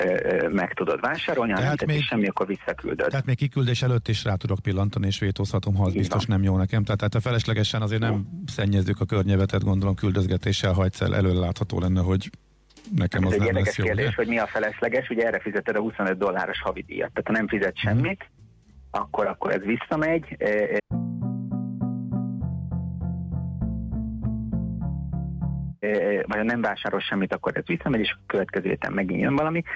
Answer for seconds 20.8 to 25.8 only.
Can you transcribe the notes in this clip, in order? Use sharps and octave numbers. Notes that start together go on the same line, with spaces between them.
A#2 F3 A#3
B2 G3 B3
B2 G3 B3
B2 G3 B3
B2 G3 B3
E2 C3 F3
E2 C3 F3
E2 C3 F3
E2 C3 F3
C2 A#2 F3 A3
C2 A#2 F3 A3
C2 A#2 F3 A3
C2 A#2 F3 A3
C#2 C#3 F3
C#2 C#3 F3
C#2 C#3 F3